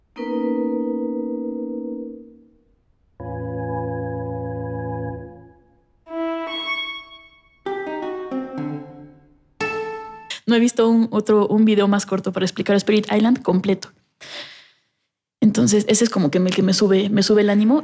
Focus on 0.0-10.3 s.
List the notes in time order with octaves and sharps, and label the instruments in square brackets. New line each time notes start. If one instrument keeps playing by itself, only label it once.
[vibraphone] A#3 B3 C#4 D#4 A#4 B4
[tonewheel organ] E2 A2 C#4 F4 B4 G#5
[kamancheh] E4
C#6
[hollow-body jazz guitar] G4
D#4
F#4
C4
D3
[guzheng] A4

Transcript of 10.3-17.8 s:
No he visto un, otro, un video más corto para explicar Spirit Island completo. Entonces, ese es como que me, que me sube, me sube el ánimo.